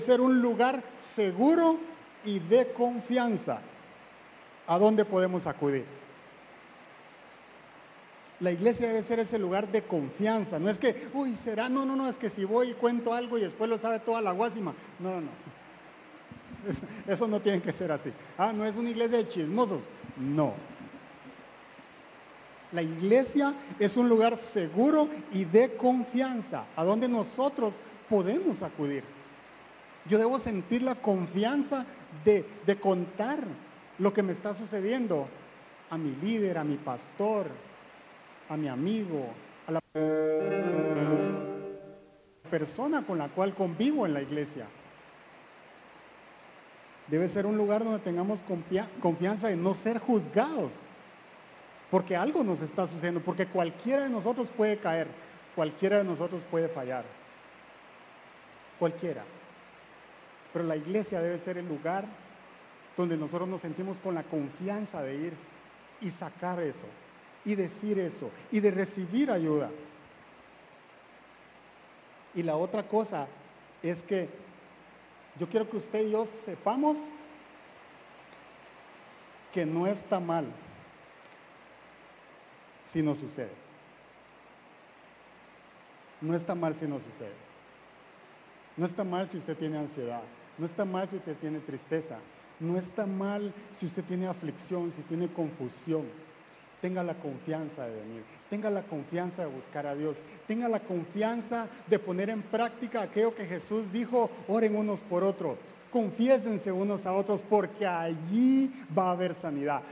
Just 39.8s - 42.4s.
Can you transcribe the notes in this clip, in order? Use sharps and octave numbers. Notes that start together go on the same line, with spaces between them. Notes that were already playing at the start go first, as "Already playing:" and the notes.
D#3
G3
G3
F3
D#3
D#3
D3
D#3
G3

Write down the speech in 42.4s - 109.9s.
persona con la cual convivo en la iglesia. Debe ser un lugar donde tengamos confianza de no ser juzgados, porque algo nos está sucediendo, porque cualquiera de nosotros puede caer, cualquiera de nosotros puede fallar, cualquiera. Pero la iglesia debe ser el lugar donde nosotros nos sentimos con la confianza de ir y sacar eso, y decir eso, y de recibir ayuda. Y la otra cosa es que yo quiero que usted y yo sepamos que no está mal si no sucede. No está mal si no sucede. No está mal si usted tiene ansiedad. No está mal si usted tiene tristeza. No está mal si usted tiene aflicción, si tiene confusión. Tenga la confianza de venir, tenga la confianza de buscar a Dios, tenga la confianza de poner en práctica aquello que Jesús dijo, oren unos por otros, confiésense unos a otros, porque allí va a haber sanidad,